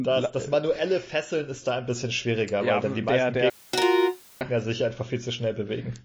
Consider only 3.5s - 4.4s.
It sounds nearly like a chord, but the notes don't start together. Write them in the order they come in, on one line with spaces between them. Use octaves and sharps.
F#4 A#4 F4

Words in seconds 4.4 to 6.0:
Gegner sich einfach viel zu schnell bewegen.